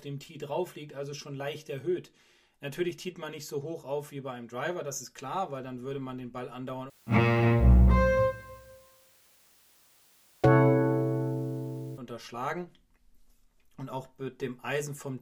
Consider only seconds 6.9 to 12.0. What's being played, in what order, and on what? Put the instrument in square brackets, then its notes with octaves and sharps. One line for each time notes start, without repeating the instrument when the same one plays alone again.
[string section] A#2
B1
C5
[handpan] C3 E4 A4 C#5 F#5